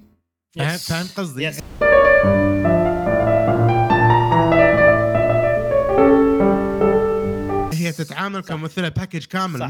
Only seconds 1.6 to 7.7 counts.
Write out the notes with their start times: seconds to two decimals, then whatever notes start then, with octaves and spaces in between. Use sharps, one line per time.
1.81 A#3 D5
1.92 C#5
2.05 D5
2.23 G2
2.64 F3 E5
2.85 F5
3.06 A2 D5
3.20 F5
3.27 E5
3.47 A#2 F5
3.69 G5
3.90 A#2 A5
4.10 A#5
4.31 E3 A#5
4.52 E5
4.59 D5
4.73 A2 D5
4.87 E5
5.15 A#2 E5
5.21 D5
5.30 E5
5.43 D5
5.56 A3
5.71 C#5
5.89 G4
5.98 C#4 A4
6.40 G3
6.81 G3 A4
7.23 G2
7.49 G4